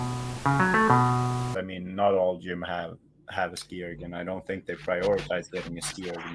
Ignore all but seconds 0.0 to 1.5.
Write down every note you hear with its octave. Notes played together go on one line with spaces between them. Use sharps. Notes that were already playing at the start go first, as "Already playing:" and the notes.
Already playing: B2
C#3
F#3
A3
B2